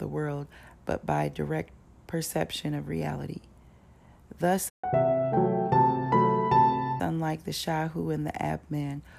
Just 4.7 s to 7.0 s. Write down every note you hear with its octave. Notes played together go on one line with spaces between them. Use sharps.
F#5
C3 E5
F#3 A3 G5
C3 A5
F#3 A3 B5
C3 A5